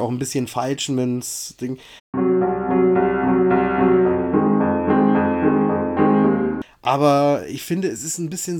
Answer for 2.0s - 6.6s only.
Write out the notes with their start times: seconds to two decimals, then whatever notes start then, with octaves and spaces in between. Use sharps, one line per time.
2.14 C3 F#3
2.41 C2
2.69 C3 F#3
2.95 C2
3.23 C3 F#3
3.50 C2
3.78 C3 F#3
4.05 F2
4.33 D#3 G#3 C4
4.60 F2
4.87 D#3 G#3 C4
5.15 F2
5.42 D#3 G#3 C4
5.69 F2
5.97 D#3 G#3 C4
6.24 D#2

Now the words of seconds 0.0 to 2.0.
auch ein bisschen Falschmünz Ding.